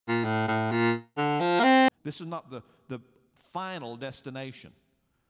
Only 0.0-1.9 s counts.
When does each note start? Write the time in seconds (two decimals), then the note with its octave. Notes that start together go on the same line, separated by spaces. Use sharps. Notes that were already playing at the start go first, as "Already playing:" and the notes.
0.08 A#2
0.24 A2
0.48 A2
0.71 A#2
1.17 D3
1.40 F3
1.59 A#3
1.63 C4